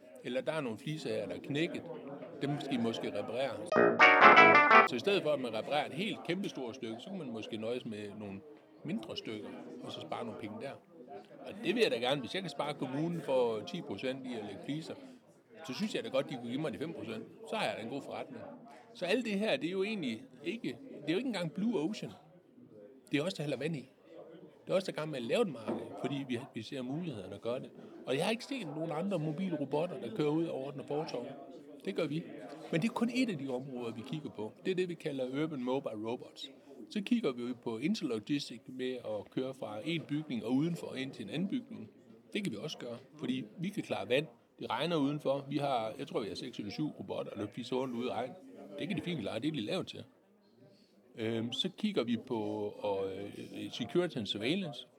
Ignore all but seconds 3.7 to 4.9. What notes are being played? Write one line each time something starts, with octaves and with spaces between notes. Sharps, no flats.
A#1 D#5
D4 D#4 F#4 A#4 C#5
F3 F#3 G#3 A3 C4 D4
G#1 E4 E5 F#5
D4
A3 B3 G4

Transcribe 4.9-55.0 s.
Så i stedet for, at man reparerer et helt kæmpestort stykke, så kan man måske nøjes med nogle mindre stykker, og så spare nogle penge der. Og det vil jeg da gerne. Hvis jeg kan spare kommunen for 10% i at lægge fliser, så synes jeg da godt, de kunne give mig de 5%. Så har jeg da en god forretning. Så alt det her, det er jo egentlig ikke, det er jo ikke engang Blue Ocean. Det er også der hælder vand i. Det er også der gang med at lave et marked, fordi vi, vi ser mulighederne at gøre det. Og jeg har ikke set nogen andre mobile robotter, der kører ud og ordner fortov. Det gør vi. Men det er kun et af de områder, vi kigger på. Det er det, vi kalder Urban Mobile Robots. Så kigger vi på interlogistik med at køre fra en bygning og udenfor ind til en anden bygning. Det kan vi også gøre, fordi vi kan klare vand. Det regner udenfor. Vi har, jeg tror, vi har 6 eller 7 robotter, der fiser rundt ude i regn. Det kan de fint klare. Det er de lavet til. Øh, så kigger vi på og, uh, security and surveillance.